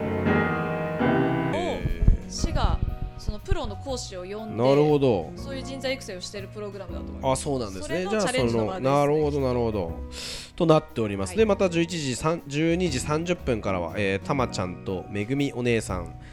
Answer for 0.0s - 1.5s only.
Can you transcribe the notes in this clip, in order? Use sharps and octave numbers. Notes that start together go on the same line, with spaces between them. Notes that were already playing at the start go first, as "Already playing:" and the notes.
Already playing: F#1 F#2 D#3 A3 D#4
E2 D#3 G#3 D#4 G#4
C#2 C3 E3